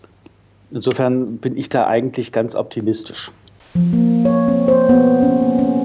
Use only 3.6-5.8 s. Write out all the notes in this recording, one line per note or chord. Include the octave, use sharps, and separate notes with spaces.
F3
A#3
C#5
C4
C5
B3
C#4
A#3
C#4